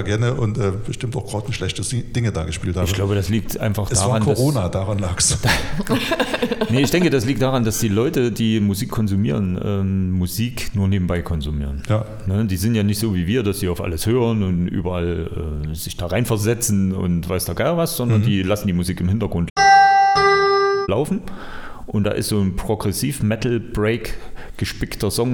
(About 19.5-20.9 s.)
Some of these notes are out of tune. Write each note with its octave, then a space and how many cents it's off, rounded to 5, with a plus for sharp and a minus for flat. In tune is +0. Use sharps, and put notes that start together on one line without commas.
G4 +5
G4 +20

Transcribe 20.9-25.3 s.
laufen. Und da ist so ein Progressiv-Metal-Break gespickter Song